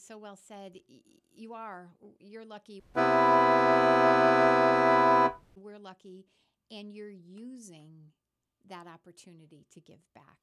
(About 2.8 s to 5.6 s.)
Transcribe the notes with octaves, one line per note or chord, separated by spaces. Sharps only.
C3 B3 E4 B4